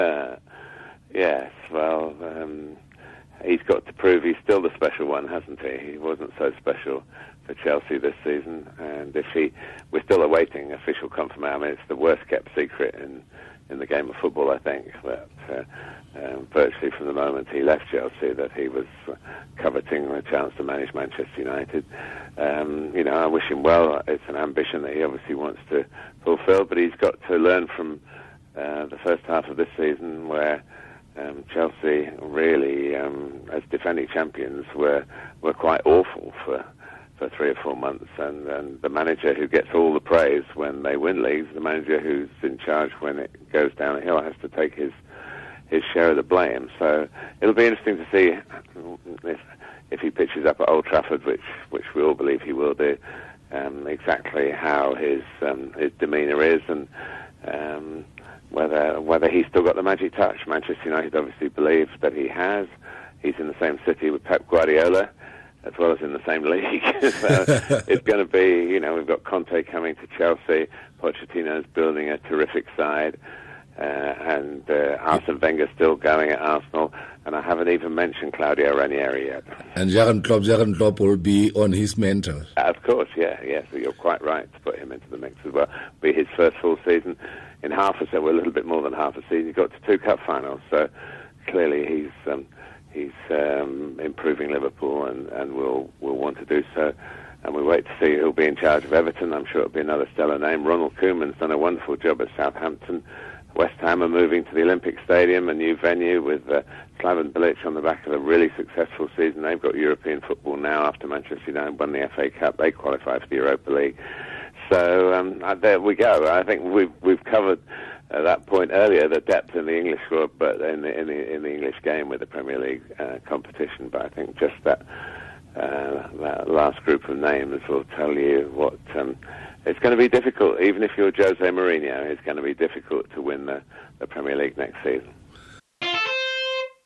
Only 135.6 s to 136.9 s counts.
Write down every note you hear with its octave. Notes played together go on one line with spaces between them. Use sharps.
F4
A4
C5